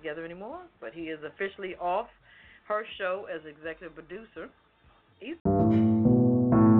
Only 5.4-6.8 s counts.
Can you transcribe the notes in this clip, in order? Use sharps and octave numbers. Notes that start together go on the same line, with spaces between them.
G2
A2
B2
A2